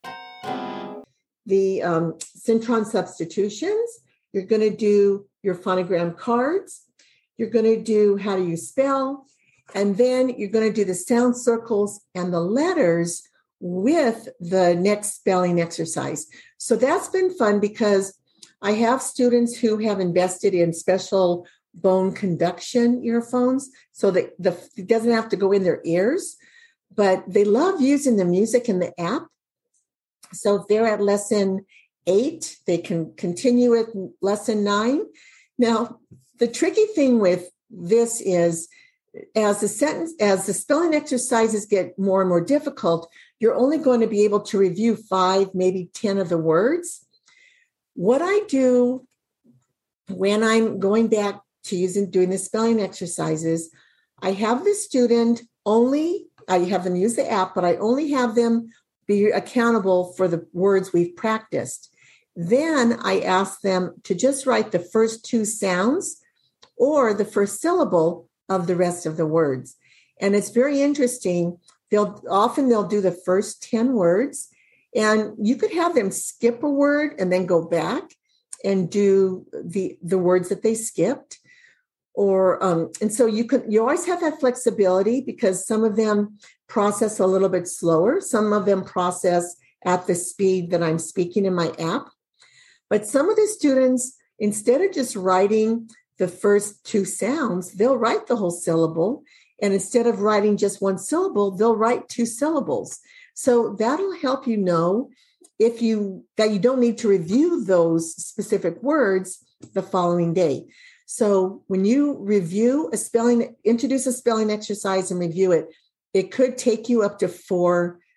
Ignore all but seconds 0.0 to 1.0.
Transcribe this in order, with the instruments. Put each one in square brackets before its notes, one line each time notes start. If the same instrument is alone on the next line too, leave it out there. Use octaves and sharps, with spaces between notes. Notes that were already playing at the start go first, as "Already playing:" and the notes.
[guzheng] C5 A#5 [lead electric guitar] F#5
[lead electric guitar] G3 F4 [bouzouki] G#3 D4 E4 [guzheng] B3 C4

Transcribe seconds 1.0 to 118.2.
the um, Cintron substitutions. You're going to do your phonogram cards. You're going to do how do you spell. And then you're going to do the sound circles and the letters with the next spelling exercise. So that's been fun because I have students who have invested in special bone conduction earphones so that the, it doesn't have to go in their ears, but they love using the music in the app. So if they're at lesson eight, they can continue with lesson nine. Now, the tricky thing with this is as the sentence as the spelling exercises get more and more difficult you're only going to be able to review five maybe 10 of the words what i do when i'm going back to using doing the spelling exercises i have the student only i have them use the app but i only have them be accountable for the words we've practiced. Then I ask them to just write the first two sounds or the first syllable of the rest of the words. And it's very interesting. They'll often they'll do the first 10 words and you could have them skip a word and then go back and do the the words that they skipped. Or um, and so you can you always have that flexibility because some of them process a little bit slower. Some of them process at the speed that i'm speaking in my app. But some of the students instead of just writing the first two sounds they'll write the whole syllable. And instead of writing just one syllable they'll write two syllables so that'll help you know if you that you don't need to review those specific words the following day so when you review a spelling, introduce a spelling exercise and review it, it could take you up to four